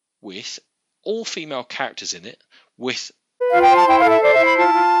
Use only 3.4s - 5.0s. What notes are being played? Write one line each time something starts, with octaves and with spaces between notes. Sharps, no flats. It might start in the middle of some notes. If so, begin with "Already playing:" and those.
Already playing: B4
F4 F5
G5
C5
A5
E4 G5
F5
A4
E5
C5 D5
E5
E4
B5
F4 A5
F4